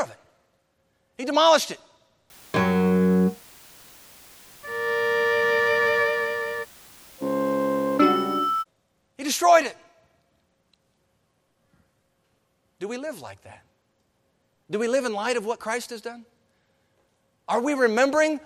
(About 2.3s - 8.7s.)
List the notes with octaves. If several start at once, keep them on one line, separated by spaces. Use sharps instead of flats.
F#2 F#3
A#4 D5
C#2 C5
G3 D4 F#4 E6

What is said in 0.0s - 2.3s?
of it, He demolished it,